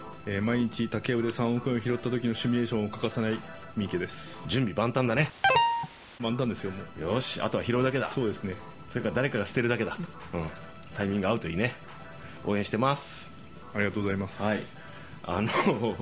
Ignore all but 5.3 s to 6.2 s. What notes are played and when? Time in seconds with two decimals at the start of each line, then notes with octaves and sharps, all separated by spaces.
5.44 G5
5.50 C5
5.56 A#5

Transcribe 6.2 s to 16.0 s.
満タンですよもう。よしあとは拾うだけだ。そうですね。それから誰かが捨てるだけだ、うん、タイミング合うといいね。応援してます。ありがとうございます。はい。あの